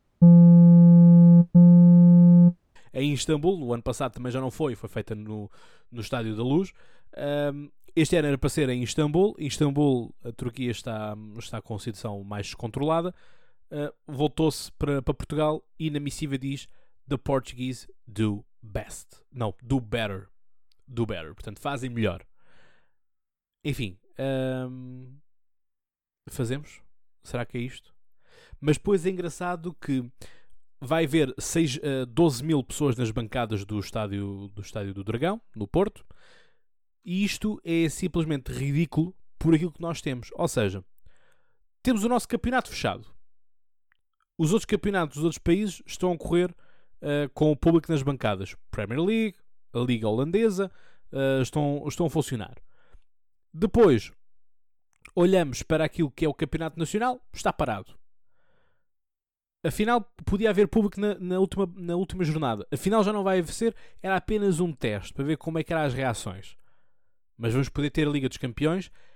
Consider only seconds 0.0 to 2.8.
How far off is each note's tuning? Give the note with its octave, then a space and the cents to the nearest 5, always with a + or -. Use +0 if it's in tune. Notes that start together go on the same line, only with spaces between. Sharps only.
F3 -30
F3 -5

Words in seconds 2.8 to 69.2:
em Istambul, o ano passado também já não foi, foi feita no, no Estádio da Luz. Um, este ano era para ser em Istambul. Istambul, a Turquia está, está com a situação mais descontrolada. Uh, Voltou-se para, Portugal e na missiva diz: The Portuguese do best. Não, do better. Do better. Portanto, fazem melhor. Enfim, hum, fazemos? Será que é isto? Mas depois é engraçado que vai haver 6, uh, 12 mil pessoas nas bancadas do estádio, do estádio do Dragão, no Porto, e isto é simplesmente ridículo por aquilo que nós temos. Ou seja, temos o nosso campeonato fechado. Os outros campeonatos dos outros países estão a correr uh, com o público nas bancadas. Premier League, a Liga Holandesa, uh, estão, estão a funcionar. Depois, olhamos para aquilo que é o Campeonato Nacional, está parado. Afinal, podia haver público na, na, última, na última jornada. Afinal, já não vai ser. Era apenas um teste para ver como é que eram as reações. Mas vamos poder ter a Liga dos Campeões